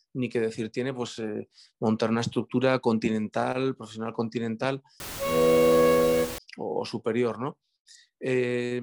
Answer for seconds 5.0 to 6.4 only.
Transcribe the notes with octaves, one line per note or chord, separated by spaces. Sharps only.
E2 C#5